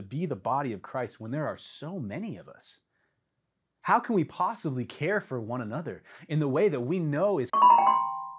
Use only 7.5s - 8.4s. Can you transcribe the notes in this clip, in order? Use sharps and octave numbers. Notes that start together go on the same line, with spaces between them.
C#6
B5
A#5
G5
C6